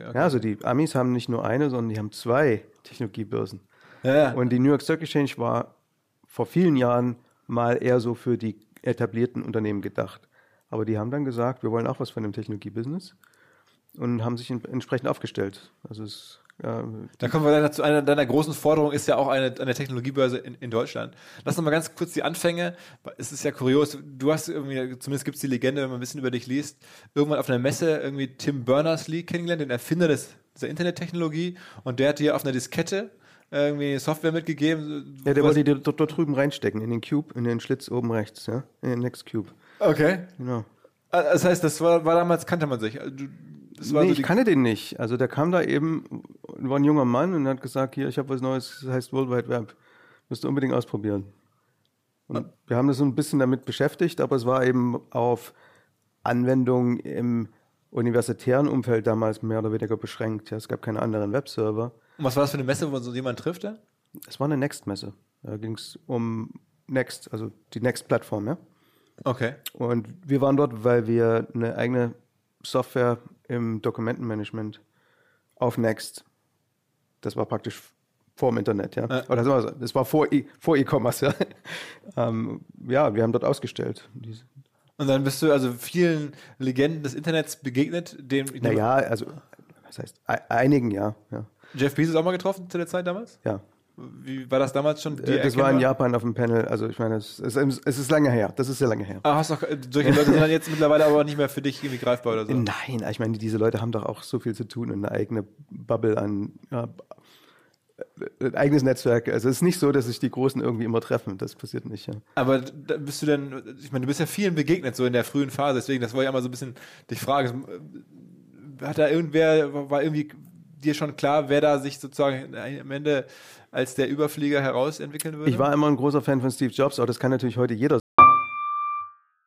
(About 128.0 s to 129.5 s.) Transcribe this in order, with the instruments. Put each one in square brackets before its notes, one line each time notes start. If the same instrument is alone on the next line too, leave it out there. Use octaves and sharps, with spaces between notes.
[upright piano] D6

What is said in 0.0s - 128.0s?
okay. ja, also die Amis haben nicht nur eine, sondern die haben zwei Technologiebörsen. Ja, ja. Und die New York Stock Exchange war vor vielen Jahren mal eher so für die etablierten Unternehmen gedacht. Aber die haben dann gesagt, wir wollen auch was von dem Technologiebusiness und haben sich entsprechend aufgestellt. Also es, äh, Da kommen wir dann zu einer deiner großen Forderungen, ist ja auch eine, eine Technologiebörse in, in Deutschland. Lass uns mal ganz kurz die Anfänge. Es ist ja kurios, du hast irgendwie, zumindest gibt es die Legende, wenn man ein bisschen über dich liest, irgendwann auf einer Messe irgendwie Tim Berners-Lee kennengelernt, den Erfinder des, dieser Internettechnologie, und der hat dir auf einer Diskette irgendwie Software mitgegeben. ja, der wollte die dort, dort drüben reinstecken, in den Cube, in den Schlitz oben rechts, ja, in den Next Cube. Okay. Genau. Ah, Das heißt, das war, war damals, kannte man sich. Also du- Das war nee, so ich kannte den nicht. Also der kam da eben, war ein junger Mann und hat gesagt, hier, ich habe was Neues, das heißt World Wide Web. Müsst ihr unbedingt ausprobieren. Und wir haben das so ein bisschen damit beschäftigt, aber es war eben auf Anwendungen im universitären Umfeld damals mehr oder weniger beschränkt. Ja, es gab keine anderen Webserver. Und was war das für eine Messe, wo man so jemanden trifft? Ja? Es war eine Next-Messe. Da ging es um Next, also die Next-Plattform, ja. Okay. Und wir waren dort, weil wir eine eigene Software im Dokumentenmanagement auf Next, das war praktisch vor dem Internet, ja. Ja. Oder das war vor E- vor E-Commerce, ja. ähm, ja, wir haben dort ausgestellt. Und dann bist du also vielen Legenden des Internets begegnet, dem Naja, also, was heißt, e- einigen, ja, ja. Jeff Bezos auch mal getroffen zu der Zeit damals? ja. Wie war das damals schon? Äh, das war in? Japan auf dem Panel, also ich meine, es ist, es ist lange her, das ist sehr lange her. Ah, hast doch, solche Leute sind dann jetzt mittlerweile aber nicht mehr für dich irgendwie greifbar oder so. Nein, ich meine, diese Leute haben doch auch so viel zu tun und eine eigene Bubble an, ja, ein eigenes Netzwerk. Also es ist nicht so, dass sich die Großen irgendwie immer treffen. Das passiert nicht. Ja. Aber da bist du denn, ich meine, du bist ja vielen begegnet, so in der frühen Phase, deswegen, das wollte ich einmal so ein bisschen dich fragen. Hat da irgendwer, war irgendwie dir schon klar, wer da sich sozusagen am Ende als der Überflieger herausentwickeln würde? Ich war immer ein großer Fan von Steve Jobs, aber das kann natürlich heute jeder